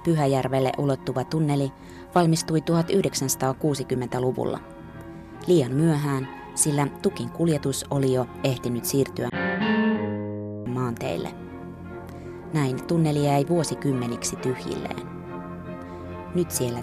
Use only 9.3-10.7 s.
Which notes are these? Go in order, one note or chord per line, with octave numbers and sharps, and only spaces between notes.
F#2 F3 G3
G#3 A3 A5 A#5
G#2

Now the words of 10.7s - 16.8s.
maanteille. Näin tunneli jäi vuosikymmeniksi tyhjilleen. Nyt siellä